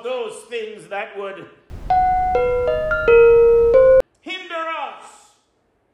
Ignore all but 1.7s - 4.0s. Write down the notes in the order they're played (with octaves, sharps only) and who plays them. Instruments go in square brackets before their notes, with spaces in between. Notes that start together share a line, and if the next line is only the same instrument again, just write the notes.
[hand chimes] F#5
B4
D#5
F6
A#4
C5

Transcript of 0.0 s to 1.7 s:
those things that would